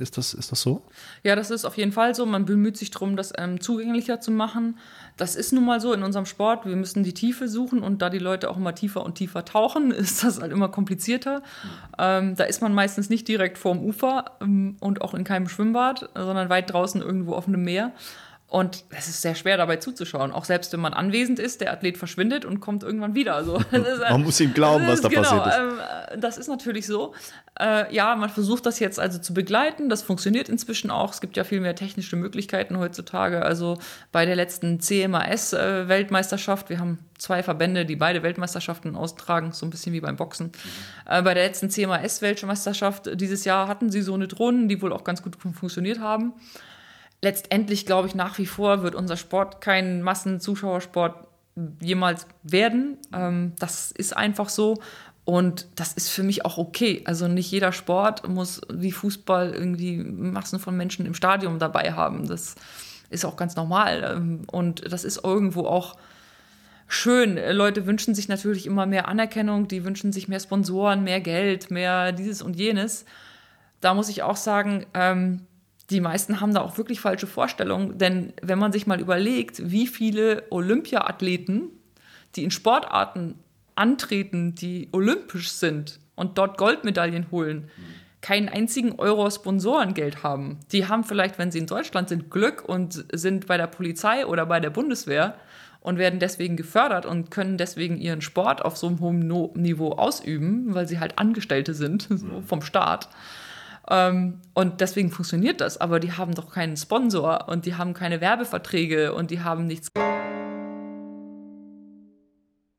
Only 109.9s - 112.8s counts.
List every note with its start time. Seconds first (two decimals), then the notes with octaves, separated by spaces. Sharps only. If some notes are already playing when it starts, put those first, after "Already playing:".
109.96 G#3 D4 C#5 F5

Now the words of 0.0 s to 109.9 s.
Ist das, ist das so? Ja, das ist auf jeden Fall so. Man bemüht sich darum, das ähm, zugänglicher zu machen. Das ist nun mal so in unserem Sport. Wir müssen die Tiefe suchen und da die Leute auch immer tiefer und tiefer tauchen, ist das halt immer komplizierter. Ähm, da ist man meistens nicht direkt vorm Ufer ähm, und auch in keinem Schwimmbad, sondern weit draußen irgendwo auf einem Meer. Und es ist sehr schwer dabei zuzuschauen. Auch selbst wenn man anwesend ist, der Athlet verschwindet und kommt irgendwann wieder. Also, ist, man muss ihm glauben, was da genau, passiert ist. Ähm, das ist natürlich so. Äh, ja, man versucht das jetzt also zu begleiten. Das funktioniert inzwischen auch. Es gibt ja viel mehr technische Möglichkeiten heutzutage. Also bei der letzten CMAS-Weltmeisterschaft, wir haben zwei Verbände, die beide Weltmeisterschaften austragen, so ein bisschen wie beim Boxen. Mhm. Äh, bei der letzten CMAS-Weltmeisterschaft dieses Jahr hatten sie so eine Drohnen, die wohl auch ganz gut funktioniert haben letztendlich glaube ich nach wie vor wird unser Sport kein Massenzuschauersport jemals werden. Ähm, das ist einfach so. Und das ist für mich auch okay. Also nicht jeder Sport muss wie Fußball irgendwie Massen von Menschen im Stadion dabei haben. Das ist auch ganz normal. Ähm, und das ist irgendwo auch schön. Leute wünschen sich natürlich immer mehr Anerkennung, die wünschen sich mehr Sponsoren, mehr Geld, mehr dieses und jenes. Da muss ich auch sagen, ähm, die meisten haben da auch wirklich falsche Vorstellungen, denn wenn man sich mal überlegt, wie viele Olympiaathleten, die in Sportarten antreten, die olympisch sind und dort Goldmedaillen holen, keinen einzigen Euro Sponsorengeld haben. Die haben vielleicht, wenn sie in Deutschland sind, Glück und sind bei der Polizei oder bei der Bundeswehr und werden deswegen gefördert und können deswegen ihren Sport auf so einem hohen Niveau ausüben, weil sie halt Angestellte sind so vom Staat. Ähm, und deswegen funktioniert das. Aber die haben doch keinen Sponsor und die haben keine Werbeverträge und die haben nichts,